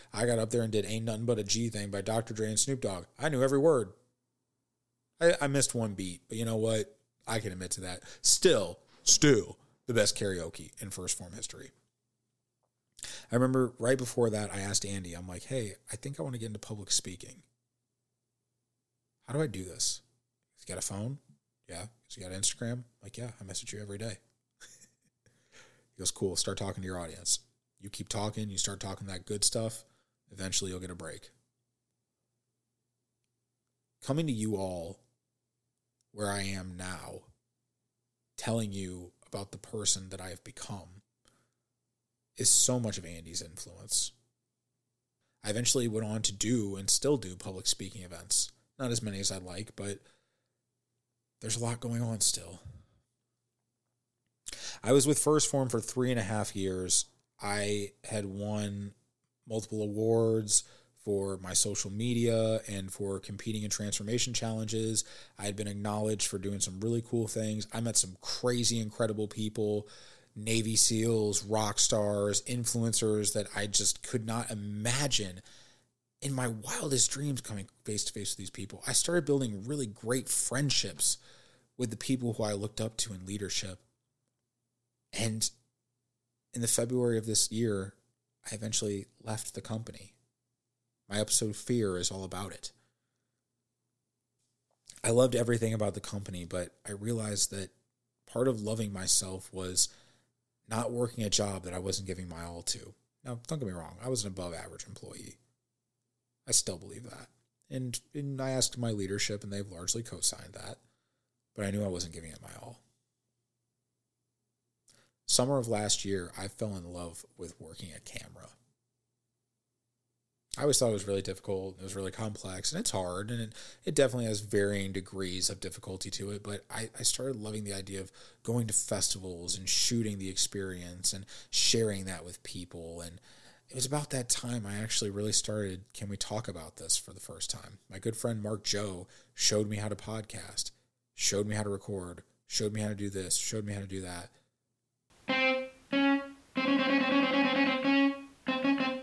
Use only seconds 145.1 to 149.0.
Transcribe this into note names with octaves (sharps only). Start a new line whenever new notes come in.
C4
C#4
C4
C#4
C4
C#4
C4
C#4
C4
C#4
C4
C#4
C4
C#4
C4
C#4
C4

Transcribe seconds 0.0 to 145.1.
I got up there and did Ain't Nothing But a G Thing by Dr. Dre and Snoop Dogg. I knew every word. I, I missed one beat, but you know what? I can admit to that. Still, still, the best karaoke in 1st Phorm history. I remember right before that, I asked Andy, I'm like, hey, I think I want to get into public speaking. How do I do this? He's got a phone? Yeah. He's got Instagram? Like, yeah, I message you every day. he goes, cool, start talking to your audience. You keep talking, you start talking that good stuff, eventually you'll get a break. Coming to you all where I am now, telling you about the person that I have become is so much of Andy's influence. I eventually went on to do and still do public speaking events. Not as many as I'd like, but there's a lot going on still. I was with 1st Phorm for three and a half years. I had won multiple awards for my social media and for competing in transformation challenges. I had been acknowledged for doing some really cool things. I met some crazy, incredible people Navy SEALs, rock stars, influencers that I just could not imagine in my wildest dreams coming face to face with these people. I started building really great friendships with the people who I looked up to in leadership. And in the February of this year, I eventually left the company. My episode Fear is all about it. I loved everything about the company, but I realized that part of loving myself was not working a job that I wasn't giving my all to. Now, don't get me wrong, I was an above average employee. I still believe that. And, and I asked my leadership, and they've largely co signed that, but I knew I wasn't giving it my all. Summer of last year, I fell in love with working a camera. I always thought it was really difficult. It was really complex and it's hard and it, it definitely has varying degrees of difficulty to it. But I, I started loving the idea of going to festivals and shooting the experience and sharing that with people. And it was about that time I actually really started Can We Talk About This for the first time. My good friend Mark Joe showed me how to podcast, showed me how to record, showed me how to do this, showed me how to do that.